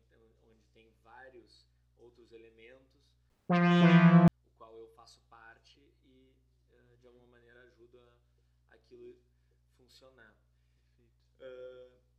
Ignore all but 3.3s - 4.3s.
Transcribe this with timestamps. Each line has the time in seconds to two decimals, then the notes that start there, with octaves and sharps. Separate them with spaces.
3.49 F3
3.60 F3
3.70 F3
3.81 E3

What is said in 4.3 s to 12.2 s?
o qual eu faço parte e uh, de alguma maneira ajudo a aquilo funcionar. Uh,